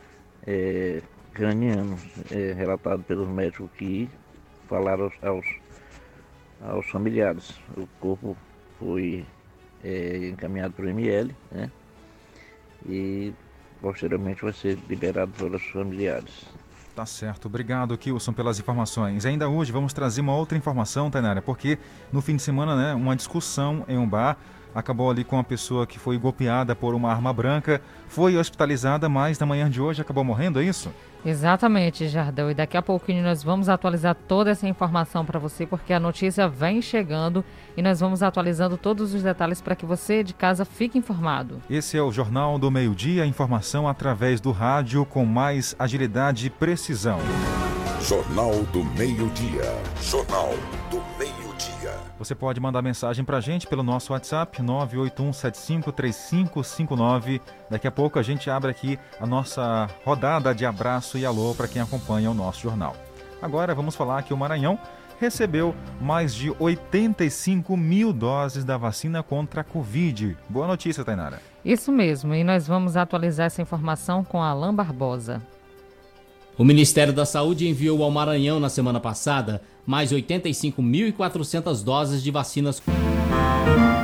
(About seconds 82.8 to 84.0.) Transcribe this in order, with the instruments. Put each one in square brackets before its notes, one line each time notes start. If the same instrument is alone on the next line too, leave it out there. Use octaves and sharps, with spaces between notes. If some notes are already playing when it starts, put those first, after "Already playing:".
[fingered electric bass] D#2 B3 [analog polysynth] F3 A3 E4
[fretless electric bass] D1 [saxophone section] C3
[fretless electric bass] F2 D3 [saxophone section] D#4 A4 A#4
[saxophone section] E2 D5 F5 [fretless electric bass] A#3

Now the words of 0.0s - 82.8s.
é, craniano, é, relatado pelos médicos que falaram aos, aos aos familiares. O corpo foi é, encaminhado para o ML, né? E posteriormente vai ser liberado pelos familiares. Tá certo. Obrigado, Kilson, pelas informações. Ainda hoje vamos trazer uma outra informação, Tainara, porque no fim de semana, né, uma discussão em um bar acabou ali com uma pessoa que foi golpeada por uma arma branca, foi hospitalizada, mas na manhã de hoje acabou morrendo, é isso? Exatamente, Jardel. E daqui a pouquinho nós vamos atualizar toda essa informação para você, porque a notícia vem chegando e nós vamos atualizando todos os detalhes para que você de casa fique informado. Esse é o Jornal do Meio-Dia, informação através do rádio com mais agilidade e precisão. Jornal do Meio-Dia. Jornal. Você pode mandar mensagem para a gente pelo nosso WhatsApp 981753559. Daqui a pouco a gente abre aqui a nossa rodada de abraço e alô para quem acompanha o nosso jornal. Agora vamos falar que o Maranhão recebeu mais de 85 mil doses da vacina contra a Covid. Boa notícia, Tainara. Isso mesmo, e nós vamos atualizar essa informação com a Alain Barbosa. O Ministério da Saúde enviou ao Maranhão na semana passada mais 85.400 doses de vacinas